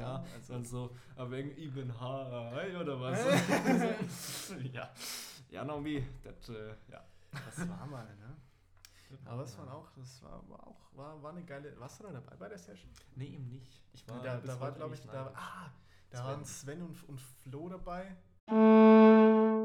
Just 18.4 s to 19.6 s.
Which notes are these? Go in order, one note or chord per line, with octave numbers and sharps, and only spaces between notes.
A3